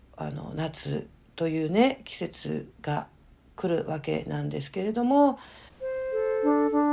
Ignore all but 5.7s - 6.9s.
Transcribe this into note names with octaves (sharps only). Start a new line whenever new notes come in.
C5
A4
D4
D4